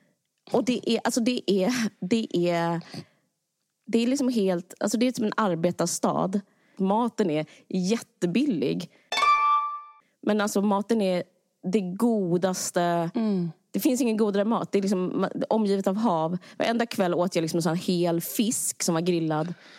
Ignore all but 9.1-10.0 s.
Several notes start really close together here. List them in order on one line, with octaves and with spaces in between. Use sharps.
A5 C#6 D6